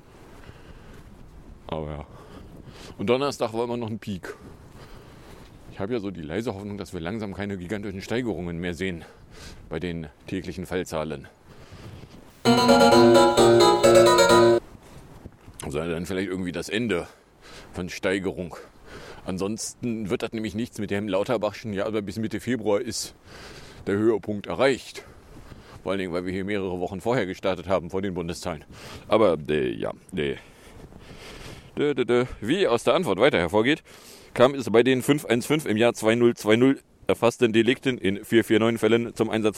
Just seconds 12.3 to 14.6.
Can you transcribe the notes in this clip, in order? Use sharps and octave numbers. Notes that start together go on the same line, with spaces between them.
B2 A#3
B3
A#3 C#4
A#3 C#4
A#2 B3
C#4 E4
A#2 D#4 G4
E4 G#4
A#2 C#5 E5
C#5 E5
B4 D#5
A#4 C#5
A#2 B4 D#5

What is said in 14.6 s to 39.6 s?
Sondern dann vielleicht irgendwie das Ende von Steigerung. Ansonsten wird das nämlich nichts mit dem Lauterbachschen, ja, aber bis Mitte Februar ist der Höhepunkt erreicht. Vor allen Dingen, weil wir hier mehrere Wochen vorher gestartet haben vor den Bundesteilen. Aber äh, ja, äh. Dö, dö, dö. Wie aus der Antwort weiter hervorgeht, kam es bei den 515 im Jahr 2020 erfassten Delikten in 449 Fällen zum Einsatz